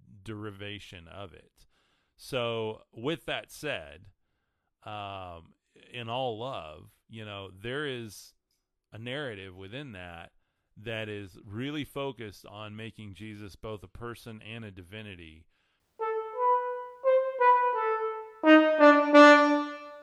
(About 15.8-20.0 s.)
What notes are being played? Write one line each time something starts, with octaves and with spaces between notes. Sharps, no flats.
A4
B4
C5
B4
A4
D#4
D4
D4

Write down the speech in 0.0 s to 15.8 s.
derivation of it. So, with that said, um, in all love, you know, there is a narrative within that that is really focused on making Jesus both a person and a divinity.